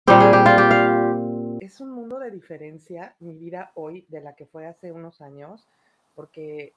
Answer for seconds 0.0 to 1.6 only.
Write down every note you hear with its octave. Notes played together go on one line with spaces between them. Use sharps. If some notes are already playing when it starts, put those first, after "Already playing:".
A#2 G3 C4 G4
G#4
G4
F4
G4
F5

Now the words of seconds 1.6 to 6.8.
es, un mundo de diferencia mi vida hoy de la que fue hace unos años, porque